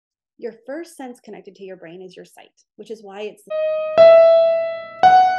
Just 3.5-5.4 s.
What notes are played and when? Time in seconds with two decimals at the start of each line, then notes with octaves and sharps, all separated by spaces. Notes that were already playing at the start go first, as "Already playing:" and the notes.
Already playing: D#5
3.98 E5
5.03 F#5